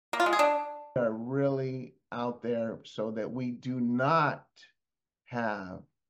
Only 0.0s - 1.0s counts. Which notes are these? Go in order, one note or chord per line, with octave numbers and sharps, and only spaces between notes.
A#3
F4
G#3
G#4
D4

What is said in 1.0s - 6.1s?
are really out there so that we do not have